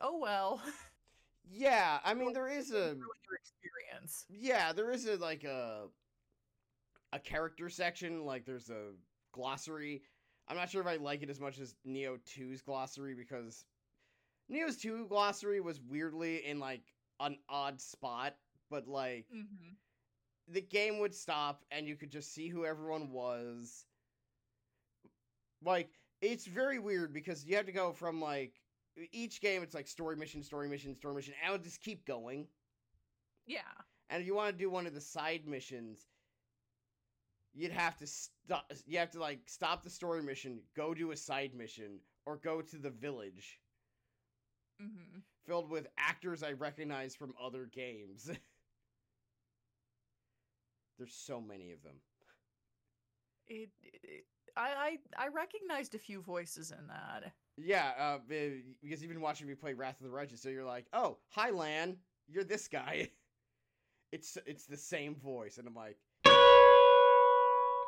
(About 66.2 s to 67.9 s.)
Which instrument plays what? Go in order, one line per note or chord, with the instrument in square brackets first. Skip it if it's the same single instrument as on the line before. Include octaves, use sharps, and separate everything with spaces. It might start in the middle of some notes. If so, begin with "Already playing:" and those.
[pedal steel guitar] B4 C#5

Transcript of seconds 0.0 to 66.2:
Oh well. Yeah, I mean there is a your experience. yeah, there is a like a a character section, like there's a glossary. I'm not sure if I like it as much as Nioh 2's glossary because Nioh's 2 glossary was weirdly in like an odd spot, but like hmm the game would stop and you could just see who everyone was. Like, it's very weird because you have to go from like each game, it's like story mission, story mission, story mission, and it would just keep going. Yeah. And if you want to do one of the side missions, you'd have to stop. You have to like stop the story mission, go do a side mission, or go to the village hmm filled with actors I recognize from other games. There's so many of them. It, it I, I I recognized a few voices in that. Yeah, uh, because you've been watching me play Wrath of the Righteous, so you're like, oh, hi, Lann, you're this guy. It's it's the same voice, and I'm like,